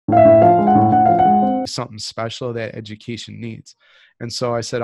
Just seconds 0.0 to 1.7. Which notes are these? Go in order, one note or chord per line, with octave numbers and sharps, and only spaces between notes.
A2 F5
E5
A2
F3 F5
G#3
F#5
A2
A2 F#5
F3 F5
F#5
G#3
C4